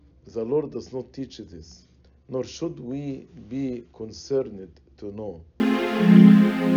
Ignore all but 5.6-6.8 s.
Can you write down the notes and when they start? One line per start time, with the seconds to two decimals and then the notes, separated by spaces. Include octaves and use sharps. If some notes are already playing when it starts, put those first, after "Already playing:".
Already playing: A3 C4 F4 G#4
5.96 F3 G#3 C4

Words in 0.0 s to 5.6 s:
The Lord does not teach this, nor should we be concerned to know,